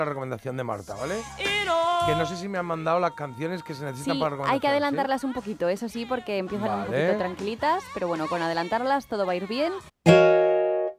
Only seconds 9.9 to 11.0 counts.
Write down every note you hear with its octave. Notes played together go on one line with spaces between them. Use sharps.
F#4 A#4 C#5 D#5 F5 G#5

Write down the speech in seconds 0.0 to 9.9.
la recomendación de Marta, ¿vale? Que no sé si me han mandado las canciones que se necesitan Sí, para recomendar. hay que adelantarlas un poquito, eso sí, porque empiezan un Vale. poquito tranquilitas, pero bueno, con adelantarlas todo va a ir bien.